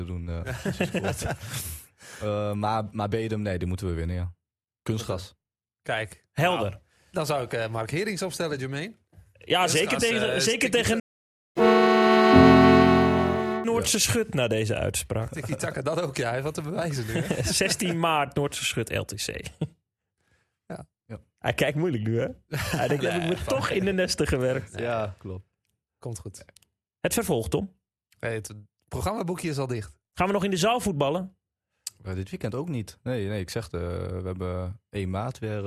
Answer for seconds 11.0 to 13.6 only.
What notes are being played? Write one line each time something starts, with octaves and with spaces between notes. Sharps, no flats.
A3 F#4 A#4
F2 C3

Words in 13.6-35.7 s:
Noordse Schut na deze uitspraak. Tiki Taka, dat ook. Ja, hij wat te bewijzen nu. hè? 16 maart Noordse Schut LTC. Ja. Ja. Hij kijkt moeilijk nu, hè? Hij denkt, heb ik me toch in de nesten gewerkt. Ja, klopt. Komt goed. Het vervolg, Tom. Hey, het programmaboekje is al dicht. Gaan we nog in de zaal voetballen? Eh, dit weekend ook niet. Nee, nee ik zeg, de, we hebben 1 maart weer